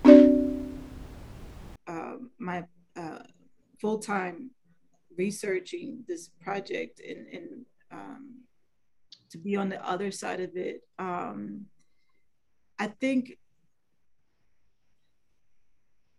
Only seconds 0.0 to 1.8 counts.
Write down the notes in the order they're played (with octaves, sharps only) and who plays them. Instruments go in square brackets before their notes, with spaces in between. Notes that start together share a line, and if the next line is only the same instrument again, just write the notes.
[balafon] C4 D4 F#4 D5